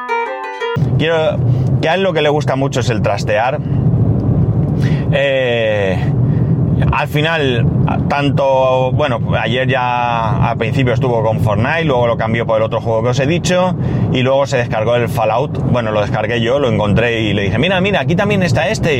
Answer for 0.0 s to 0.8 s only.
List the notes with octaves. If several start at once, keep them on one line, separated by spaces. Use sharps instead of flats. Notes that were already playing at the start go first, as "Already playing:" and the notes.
Already playing: B3
A#4
D4 G4 C5
B4
B3 A#4